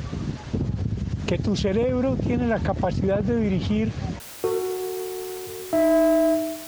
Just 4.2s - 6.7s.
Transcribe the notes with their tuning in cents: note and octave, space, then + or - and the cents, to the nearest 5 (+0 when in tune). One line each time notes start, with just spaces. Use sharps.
F#4 +0 A4 +40
D#4 +0 E5 +0